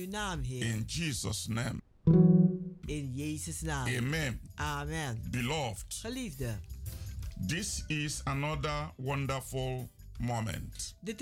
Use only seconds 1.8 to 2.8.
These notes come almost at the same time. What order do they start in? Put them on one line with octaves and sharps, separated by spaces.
E3 G3 F#3